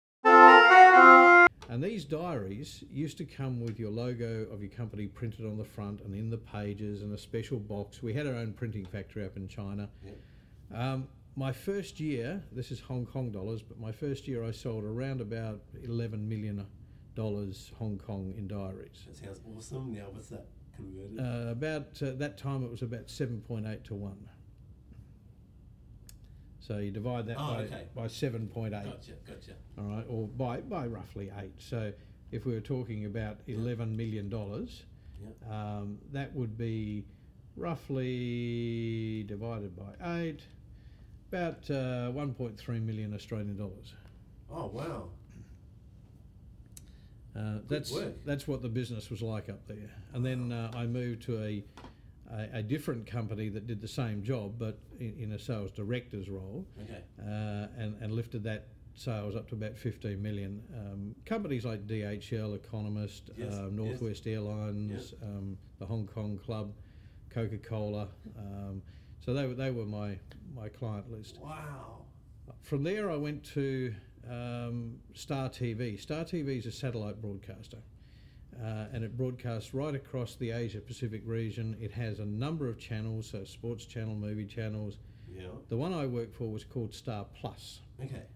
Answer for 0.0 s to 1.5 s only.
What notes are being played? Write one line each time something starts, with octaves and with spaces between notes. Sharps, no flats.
C4 F4 A4 A5
A5
A#4 A#5
F5
F#4 F#5
F#5
C4 F4 F5